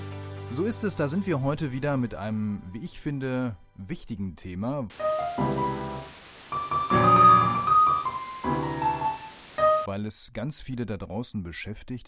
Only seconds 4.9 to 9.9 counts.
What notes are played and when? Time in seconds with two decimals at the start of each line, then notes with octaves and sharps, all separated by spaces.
5.00 D#5
5.19 F5
5.38 C#2 C3 E3 G3 B5
5.58 B5
6.52 D6
6.71 D6
6.90 A#1 A#2 F#3 D6
7.04 D#6
7.16 D#6
7.29 D6
7.41 D6
7.55 D6
7.67 D#6
7.87 D6
8.05 C6
8.44 D2 C3 E3 B5
8.63 A#5
8.82 A5
9.01 A5
9.58 D#5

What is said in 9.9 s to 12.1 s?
weil es ganz viele da draußen beschäftigt.